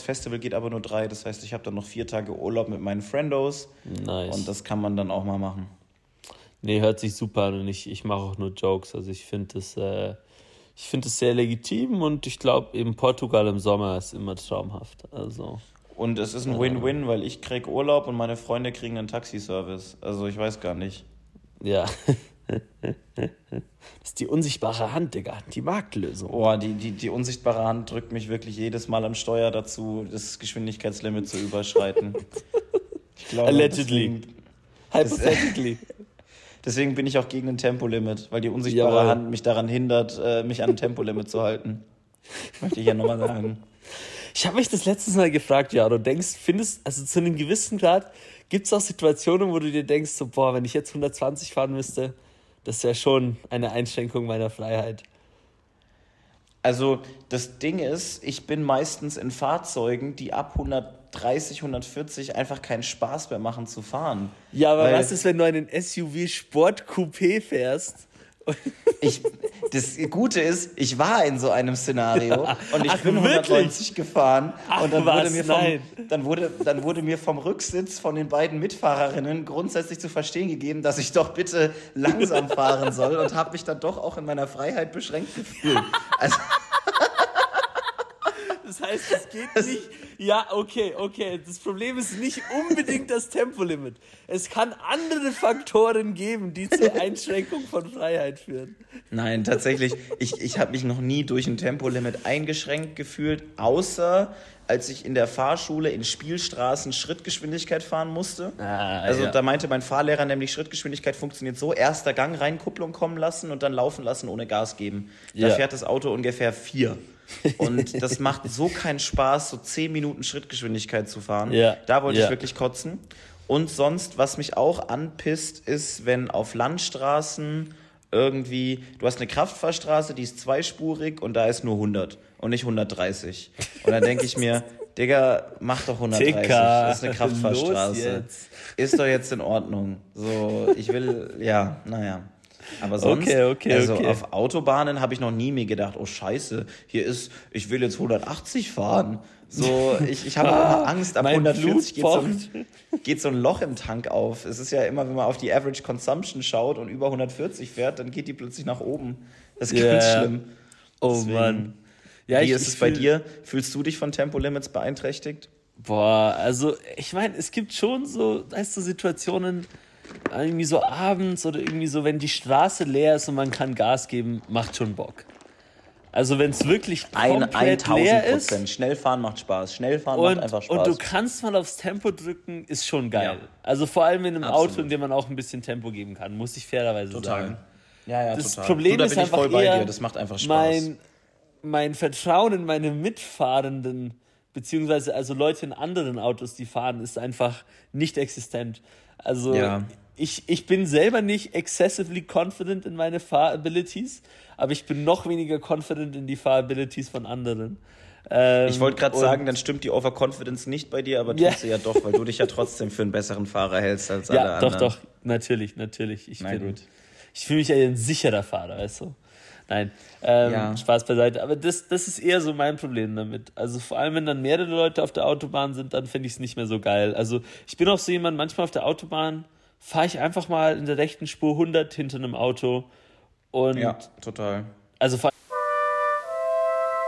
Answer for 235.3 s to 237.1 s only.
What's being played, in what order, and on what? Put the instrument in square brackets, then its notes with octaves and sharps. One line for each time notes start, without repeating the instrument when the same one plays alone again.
[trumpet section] B4 D5
C5 E5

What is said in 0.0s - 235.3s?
Festival geht aber nur drei. Das heißt, ich habe dann noch vier Tage Urlaub mit meinen Friendos. Nice. Und das kann man dann auch mal machen. Nee, hört sich super an und ich, ich mache auch nur Jokes. Also ich finde das, äh, ich finde es sehr legitim und ich glaube eben Portugal im Sommer ist immer traumhaft. Also. Und es ist ein Win-Win, weil ich krieg Urlaub und meine Freunde kriegen einen Taxiservice. Also ich weiß gar nicht. Ja. das ist die unsichtbare Hand, Digga. Die Marktlösung. Oh, die, die, die unsichtbare Hand drückt mich wirklich jedes Mal am Steuer dazu, das Geschwindigkeitslimit zu überschreiten. ich glaube, Allegedly. Hypothetically. Deswegen bin ich auch gegen ein Tempolimit, weil die unsichtbare Jawohl. Hand mich daran hindert, äh, mich an ein Tempolimit zu halten. Möchte ich ja nochmal sagen. Ich habe mich das letztes Mal gefragt, ja, du denkst, findest, also zu einem gewissen Grad, gibt es auch Situationen, wo du dir denkst, so, boah, wenn ich jetzt 120 fahren müsste, das wäre schon eine Einschränkung meiner Freiheit. Also das Ding ist, ich bin meistens in Fahrzeugen, die ab 130, 140 einfach keinen Spaß mehr machen zu fahren. Ja, aber was ist, wenn du einen SUV Sport Coupé fährst? Ich, das Gute ist, ich war in so einem Szenario und ich Ach, bin 190 gefahren Ach, und dann was? wurde, mir vom, dann, wurde, dann wurde mir vom Rücksitz von den beiden Mitfahrerinnen grundsätzlich zu verstehen gegeben, dass ich doch bitte langsam fahren soll und habe mich dann doch auch in meiner Freiheit beschränkt gefühlt. Also das heißt, es geht nicht. Ja, okay, okay. Das Problem ist nicht unbedingt das Tempolimit. Es kann andere Faktoren geben, die zur Einschränkung von Freiheit führen. Nein, tatsächlich. Ich, ich habe mich noch nie durch ein Tempolimit eingeschränkt gefühlt, außer als ich in der Fahrschule in Spielstraßen Schrittgeschwindigkeit fahren musste. Ah, also ja. da meinte mein Fahrlehrer nämlich, Schrittgeschwindigkeit funktioniert so, erster Gang rein, Kupplung kommen lassen und dann laufen lassen ohne Gas geben. Da ja. fährt das Auto ungefähr vier. Und das macht so keinen Spaß, so 10 Minuten Schrittgeschwindigkeit zu fahren. Ja. Da wollte ja. ich wirklich kotzen. Und sonst, was mich auch anpisst, ist, wenn auf Landstraßen irgendwie, du hast eine Kraftfahrstraße, die ist zweispurig und da ist nur 100 und nicht 130. Und dann denke ich mir, Digga, mach doch 130. Digga, das ist eine Kraftfahrstraße. Ist doch jetzt in Ordnung. So, ich will, ja, naja. Aber sonst, okay, okay, also okay. auf Autobahnen habe ich noch nie mir gedacht, oh Scheiße, hier ist, ich will jetzt 180 fahren. So, ich, ich habe ah, Angst, ab 140 geht so, ein, geht so ein Loch im Tank auf. Es ist ja immer, wenn man auf die Average Consumption schaut und über 140 fährt, dann geht die plötzlich nach oben. Das ist yeah. ganz schlimm. Oh Deswegen, Mann. Ja, wie ich, ist es bei dir? Fühlst du dich von Tempolimits beeinträchtigt? Boah, also ich meine, es gibt schon so, weißt du, Situationen, irgendwie so abends oder irgendwie so, wenn die Straße leer ist und man kann Gas geben, macht schon Bock. Also wenn es wirklich komplett Ein, 1000 leer ist. Schnellfahren macht Spaß. Schnellfahren und, macht einfach Spaß. Und du kannst mal aufs Tempo drücken, ist schon geil. Ja. Also vor allem in einem Absolut. Auto, in dem man auch ein bisschen Tempo geben kann, muss ich fairerweise total. sagen. Ja, ja, das total. Problem du, da ist bin ich voll bei dir. Das macht einfach Spaß. Mein, mein Vertrauen in meine Mitfahrenden, beziehungsweise also Leute in anderen Autos, die fahren, ist einfach nicht existent. Also ja ich, ich bin selber nicht excessively confident in meine Fahrabilities, aber ich bin noch weniger confident in die Fahrabilities von anderen. Ähm, ich wollte gerade sagen, dann stimmt die Overconfidence nicht bei dir, aber tut sie ja doch, weil du dich ja trotzdem für einen besseren Fahrer hältst als ja, alle anderen. Ja, doch, doch, natürlich, natürlich. Ich, bin, ich fühle mich ja ein sicherer Fahrer, weißt du. Nein, ähm, ja. Spaß beiseite. Aber das, das ist eher so mein Problem damit. Also vor allem, wenn dann mehrere Leute auf der Autobahn sind, dann finde ich es nicht mehr so geil. Also ich bin auch so jemand, manchmal auf der Autobahn, fahre ich einfach mal in der rechten Spur 100 hinter einem Auto und ja, total. Also vor